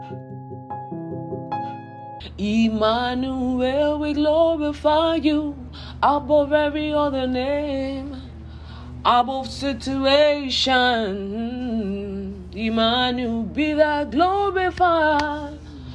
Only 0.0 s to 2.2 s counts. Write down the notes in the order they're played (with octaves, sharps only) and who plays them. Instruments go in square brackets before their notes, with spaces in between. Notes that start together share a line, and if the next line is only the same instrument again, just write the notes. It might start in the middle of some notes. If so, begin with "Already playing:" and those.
Already playing: [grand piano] C3 G#5
C3
C3
C3
C3 G#5
E3
C3
C3
A2 G#5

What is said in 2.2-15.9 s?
Emmanuel, we glorify you above every other name, above situation. Emmanuel, be thou glorified.